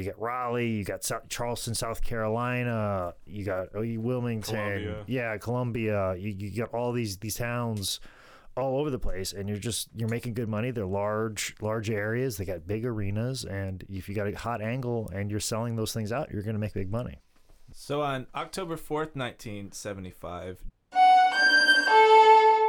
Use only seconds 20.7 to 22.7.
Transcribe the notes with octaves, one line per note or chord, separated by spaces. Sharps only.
F#5
G6
A4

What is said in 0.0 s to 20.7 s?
you get Raleigh, you got South, Charleston, South Carolina, you got oh, you Wilmington, Columbia. yeah, Columbia. You, you get all these these towns all over the place and you're just you're making good money they're large large areas they got big arenas and if you got a hot angle and you're selling those things out you're going to make big money So on October 4th, 1975,